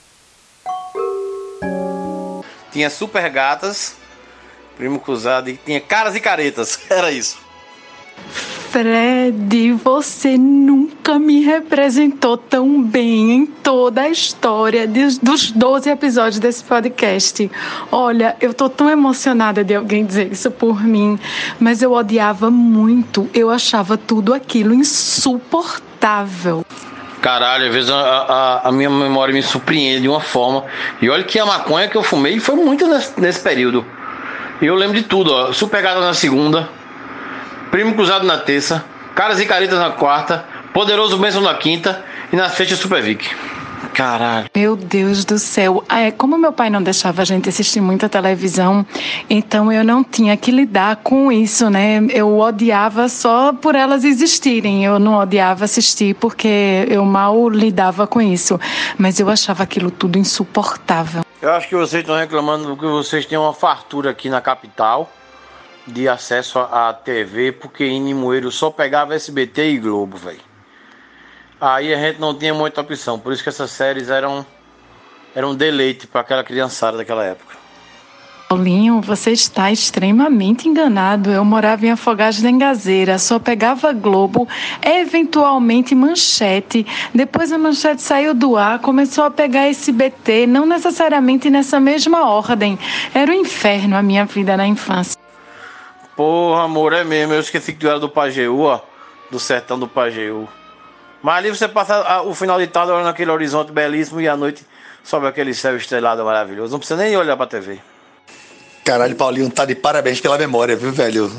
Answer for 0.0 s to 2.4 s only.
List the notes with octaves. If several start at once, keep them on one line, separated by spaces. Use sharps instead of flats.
F#5 C#6
G4 A4 A#4
F#3 C#4 G4 D5 G#5
D#4